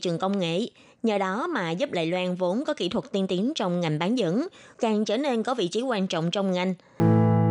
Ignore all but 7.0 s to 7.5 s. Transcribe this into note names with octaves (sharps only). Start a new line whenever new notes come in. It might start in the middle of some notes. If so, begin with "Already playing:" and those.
Already playing: A2 E3